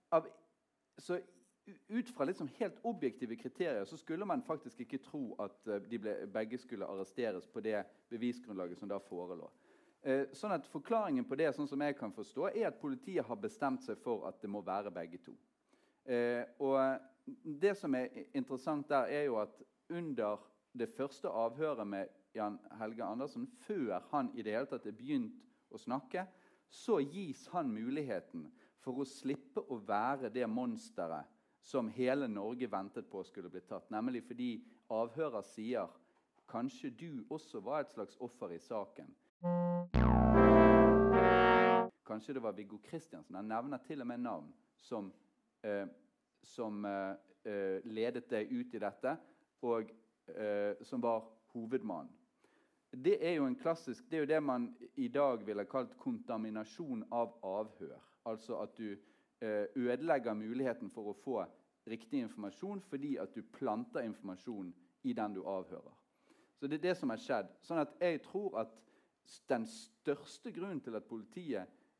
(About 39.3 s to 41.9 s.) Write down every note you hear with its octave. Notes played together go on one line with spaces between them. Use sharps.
F3
B1 A3
A#3 C4 E4 G4
B2 F#3 A#3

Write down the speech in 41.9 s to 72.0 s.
Kanskje det var Viggo Kristiansen. Han nevner til og med navn som, eh, som eh, eh ledet deg ut i dette, og eh, som var hovedmannen. Det er jo en klassisk, det er jo det man i dag ville kalt kontaminasjon av avhør. Altså at du eh, ødelegger muligheten for å få riktig informasjon fordi at du planter informasjon i den du avhører. Så det er det som har skjedd. Sånn at jeg tror at den største grunnen til at politiet